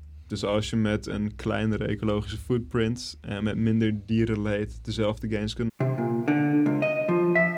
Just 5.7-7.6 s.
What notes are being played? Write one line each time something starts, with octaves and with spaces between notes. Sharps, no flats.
C3
A#2
D3
C#2
D#5
F3
E5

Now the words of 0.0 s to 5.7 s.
Dus als je met een kleinere ecologische footprint en met minder dierenleed dezelfde gains kunt